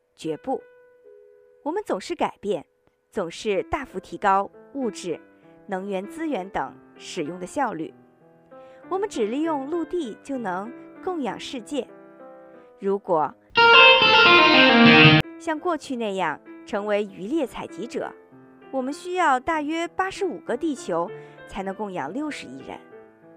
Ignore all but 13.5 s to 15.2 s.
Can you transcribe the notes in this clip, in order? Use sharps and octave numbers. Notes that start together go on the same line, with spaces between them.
A#4
C5
A4
A#4
F4
D#4
C4
A#3
D#3
D#3